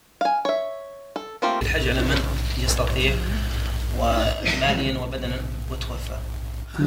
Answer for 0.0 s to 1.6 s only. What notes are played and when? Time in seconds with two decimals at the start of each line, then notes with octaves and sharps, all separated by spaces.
0.21 F5 G#5
0.45 C#5 E5
1.16 A4
1.42 A3 A#3 C4 F4 G4